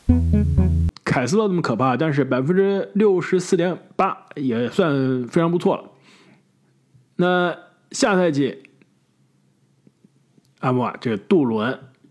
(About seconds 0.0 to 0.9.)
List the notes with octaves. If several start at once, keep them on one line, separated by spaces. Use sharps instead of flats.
E2 B3
C#3 G#3
E2 F#3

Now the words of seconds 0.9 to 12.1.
凯斯勒那么可怕，但是百分之六十四点八也算非常不错了。那。下赛季，阿莫啊，这个杜伦